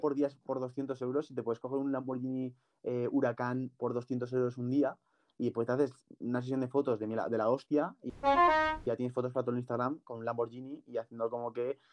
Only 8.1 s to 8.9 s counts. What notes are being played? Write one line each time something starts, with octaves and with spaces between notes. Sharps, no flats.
C#4
F4
D#4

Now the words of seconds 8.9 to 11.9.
ya tienes fotos para todo el Instagram con un Lamborghini y haciendo como que